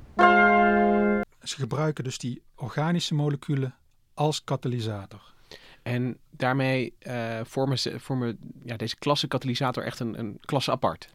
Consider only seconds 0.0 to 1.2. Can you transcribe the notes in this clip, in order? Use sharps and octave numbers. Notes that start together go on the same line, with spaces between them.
G#3 F4 C5 F5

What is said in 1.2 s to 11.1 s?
ze gebruiken dus die organische moleculen als katalysator. En daarmee uh, vormen, ze, vormen ja, deze klasse katalysator echt een, een klasse apart.